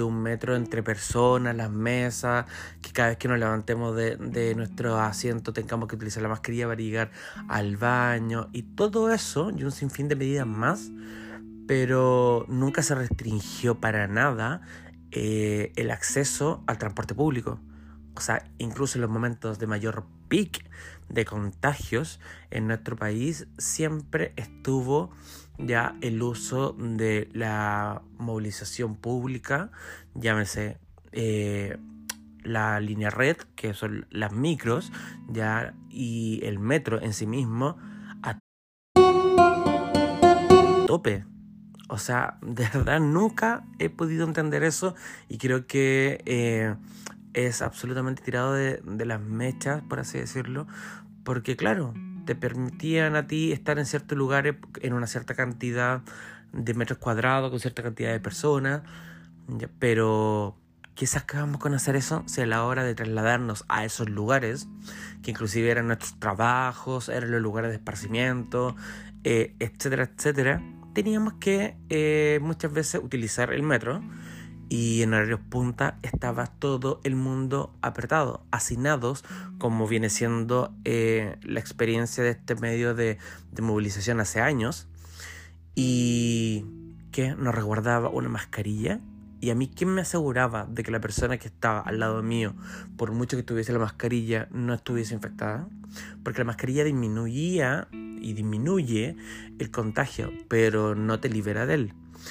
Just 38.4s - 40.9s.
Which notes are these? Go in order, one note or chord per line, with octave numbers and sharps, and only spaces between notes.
F#4
F4
D4
D4
F4
F#4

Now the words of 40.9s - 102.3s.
tope. O sea, de verdad nunca he podido entender eso y creo que eh, es absolutamente tirado de, las mechas, por así decirlo, porque claro, te permitían a ti estar en ciertos lugares en una cierta cantidad de metros cuadrados, con cierta cantidad de personas, pero ¿qué sacábamos con hacer eso? Si a la hora de trasladarnos a esos lugares, que inclusive eran nuestros trabajos, eran los lugares de esparcimiento, eh, etcétera, etcétera, teníamos que eh, muchas veces utilizar el metro y en horarios punta estaba todo el mundo apretado, hacinados, como viene siendo eh, la experiencia de este medio de, movilización hace años, y que nos resguardaba una mascarilla. Y a mí, ¿quién me aseguraba de que la persona que estaba al lado mío, por mucho que tuviese la mascarilla, no estuviese infectada? Porque la mascarilla disminuía y disminuye el contagio, pero no te libera de él.